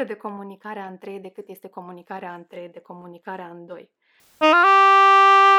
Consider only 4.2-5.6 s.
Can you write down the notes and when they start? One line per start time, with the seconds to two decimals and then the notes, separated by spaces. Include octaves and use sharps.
4.42 D#4
4.53 F4
4.64 G4